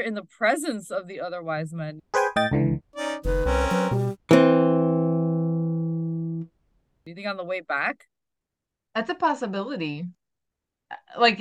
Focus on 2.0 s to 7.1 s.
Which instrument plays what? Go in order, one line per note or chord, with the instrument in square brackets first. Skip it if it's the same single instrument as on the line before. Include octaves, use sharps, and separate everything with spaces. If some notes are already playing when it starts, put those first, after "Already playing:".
[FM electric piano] G#4 B4 C5 G5 G#5
A2 D#5 G5 A6
C#2 D3 E3
[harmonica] C#4 D#4 D5
[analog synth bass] F#1 [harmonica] D#3 [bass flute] B4
[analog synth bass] C2 [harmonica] C4 C#4 A#4
[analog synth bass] F#3 [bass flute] B4
[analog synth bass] B2 [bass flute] G3
[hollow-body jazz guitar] E3 C4